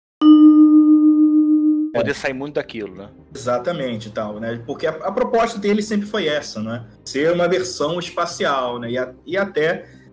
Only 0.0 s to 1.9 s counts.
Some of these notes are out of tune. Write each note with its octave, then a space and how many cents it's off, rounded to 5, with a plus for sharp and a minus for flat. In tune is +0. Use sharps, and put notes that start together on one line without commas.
D#4 -35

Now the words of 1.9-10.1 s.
poder sair muito daquilo, né? Exatamente, tal, né? Porque a, a, proposta dele sempre foi essa, né? Ser uma versão espacial, né? E, a, e até